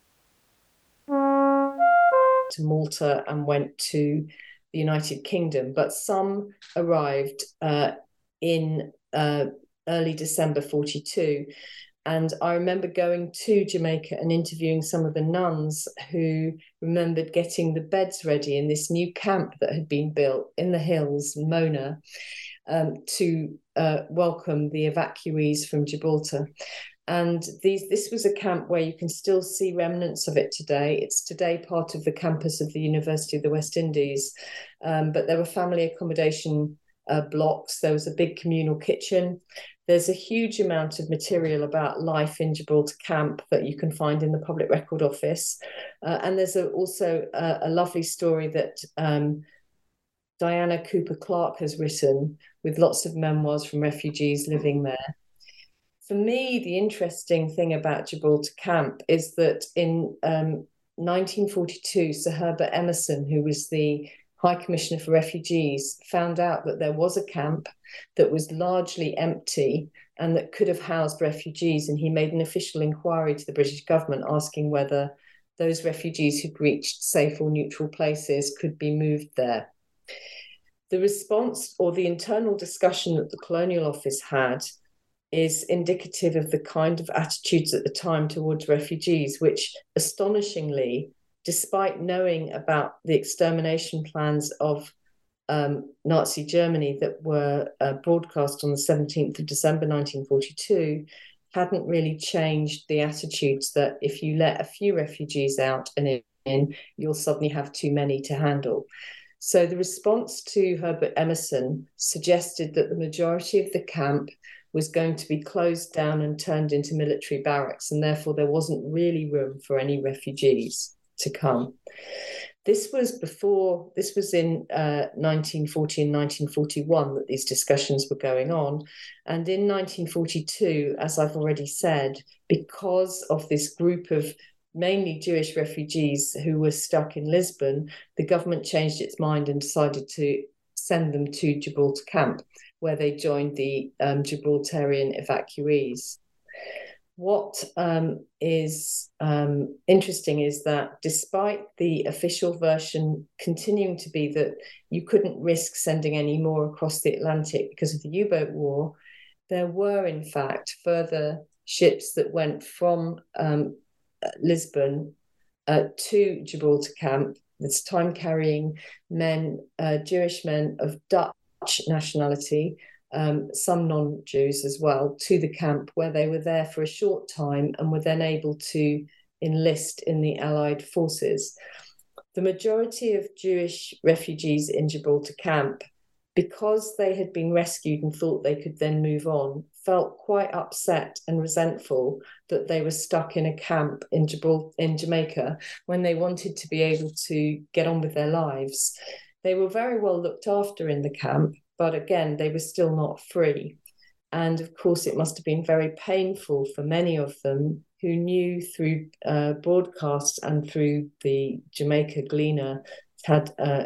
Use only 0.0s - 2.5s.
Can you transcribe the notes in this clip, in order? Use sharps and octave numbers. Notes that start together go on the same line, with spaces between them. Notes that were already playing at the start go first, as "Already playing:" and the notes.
C#4
F5
C5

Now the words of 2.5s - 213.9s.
to Malta and went to the United Kingdom, but some arrived uh, in uh, early December 42. And I remember going to Jamaica and interviewing some of the nuns who remembered getting the beds ready in this new camp that had been built in the hills, Mona, um, to uh, welcome the evacuees from Gibraltar. And these, this was a camp where you can still see remnants of it today. It's today part of the campus of the University of the West Indies. Um, but there were family accommodation uh, blocks. There was a big communal kitchen. There's a huge amount of material about life in Gibraltar camp that you can find in the Public Record Office. Uh, and there's a, also a, a, lovely story that um, Diana Cooper Clark has written with lots of memoirs from refugees living there for me, the interesting thing about Gibraltar Camp is that in um, 1942, Sir Herbert Emerson, who was the High Commissioner for Refugees, found out that there was a camp that was largely empty and that could have housed refugees. And he made an official inquiry to the British government asking whether those refugees who'd reached safe or neutral places could be moved there. The response or the internal discussion that the Colonial Office had is indicative of the kind of attitudes at the time towards refugees, which astonishingly, despite knowing about the extermination plans of um, Nazi Germany that were uh, broadcast on the 17th of December 1942, hadn't really changed the attitudes that if you let a few refugees out and in, you'll suddenly have too many to handle. So the response to Herbert Emerson suggested that the majority of the camp was going to be closed down and turned into military barracks, and therefore there wasn't really room for any refugees to come. This was before, this was in uh, 1940 and 1941 that these discussions were going on. And in 1942, as I've already said, because of this group of mainly Jewish refugees who were stuck in Lisbon, the government changed its mind and decided to send them to Gibraltar camp where they joined the um, Gibraltarian evacuees. What um, is um, interesting is that despite the official version continuing to be that you couldn't risk sending any more across the Atlantic because of the U boat war, there were, in fact, further ships that went from um, Lisbon uh, to Gibraltar camp. This time carrying men, uh, Jewish men of Dutch nationality, um, some non Jews as well, to the camp where they were there for a short time and were then able to enlist in the Allied forces. The majority of Jewish refugees in Gibraltar camp, because they had been rescued and thought they could then move on, felt quite upset and resentful that they were stuck in a camp in Gibraltar in Jamaica when they wanted to be able to get on with their lives. They were very well looked after in the camp, but again, they were still not free. And of course, it must have been very painful for many of them who knew through uh, broadcasts and through the Jamaica Gleaner had uh,